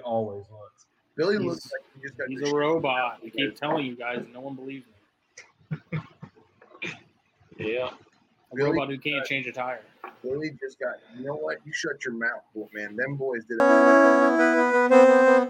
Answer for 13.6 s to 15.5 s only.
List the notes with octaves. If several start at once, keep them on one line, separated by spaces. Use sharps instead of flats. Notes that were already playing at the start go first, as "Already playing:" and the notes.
Already playing: B3 C#4 C#5
E4
E4
B3
E4
B3 B4
B3
B3
B3 C4 C5
B3
B3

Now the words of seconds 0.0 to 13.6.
always looks. Billy He's- looks like he just got He's a robot. I keep telling you guys, no one believes me. yeah. A Really? robot who can't change a tire. Billy just got. You know what? You shut your mouth, man. Them boys did